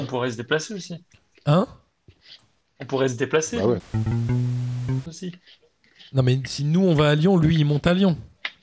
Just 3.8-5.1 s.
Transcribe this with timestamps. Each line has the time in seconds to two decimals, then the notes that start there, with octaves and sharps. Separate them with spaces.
3.94 A2
4.06 A2
4.11 A#2
4.29 B2
4.89 C3